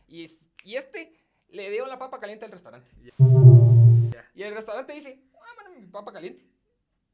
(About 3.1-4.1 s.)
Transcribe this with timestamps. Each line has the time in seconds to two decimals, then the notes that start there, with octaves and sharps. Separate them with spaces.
3.19 C3
3.34 C3
3.42 A#2